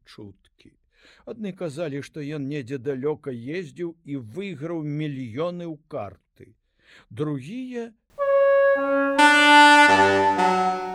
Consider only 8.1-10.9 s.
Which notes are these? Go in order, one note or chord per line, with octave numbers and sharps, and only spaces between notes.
C#5
C#4
D4 A5
G2
F#3